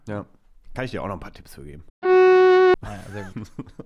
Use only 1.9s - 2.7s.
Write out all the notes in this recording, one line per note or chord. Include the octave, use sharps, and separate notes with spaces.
F#4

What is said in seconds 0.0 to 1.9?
Ja. Kann ich dir auch noch ein paar Tipps für geben.